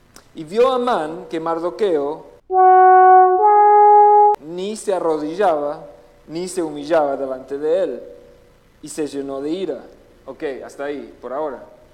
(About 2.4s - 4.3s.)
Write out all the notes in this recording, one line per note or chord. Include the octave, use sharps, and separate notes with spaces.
F#4
G#4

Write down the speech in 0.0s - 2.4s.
Y vio Amán que Mardoqueo